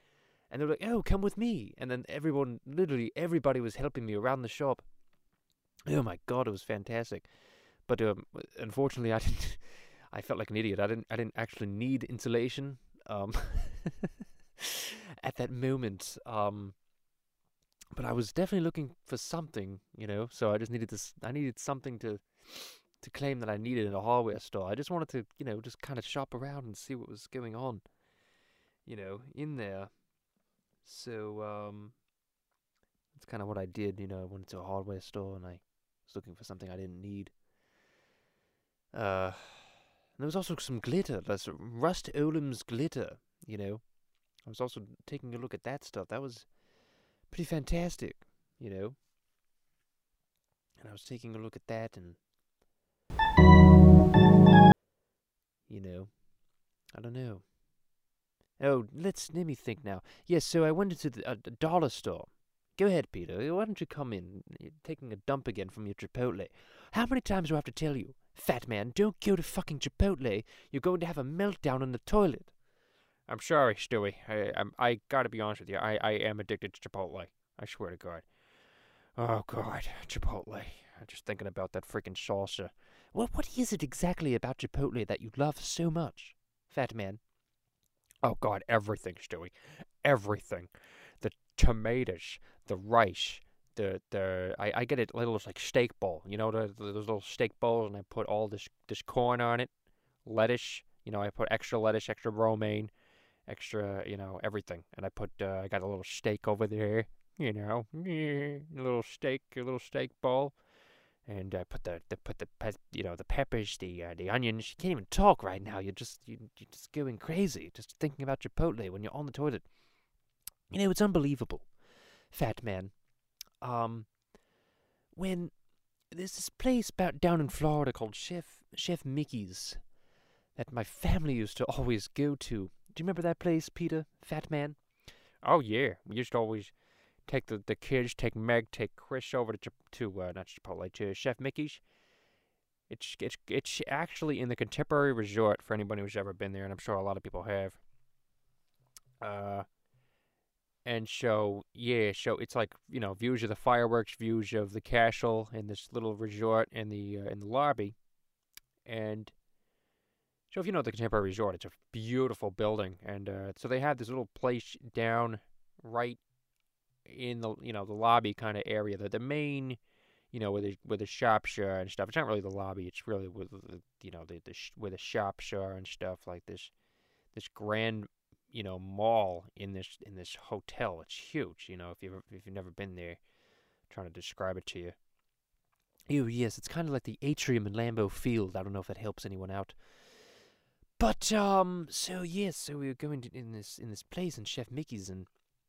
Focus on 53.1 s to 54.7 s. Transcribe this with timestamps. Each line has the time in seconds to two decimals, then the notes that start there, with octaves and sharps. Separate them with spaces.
53.19 A5
53.37 E2 D#3 F#3 B5
54.14 G#2 D#3 F#3 A5
54.46 A5
54.53 G#5